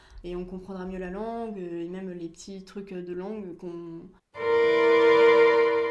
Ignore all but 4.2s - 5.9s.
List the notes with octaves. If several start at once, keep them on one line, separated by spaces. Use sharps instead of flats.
E4 A#4 B4 D5 C6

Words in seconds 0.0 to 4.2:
Et on comprendra mieux la langue, euh, et même les petits trucs de langue qu'on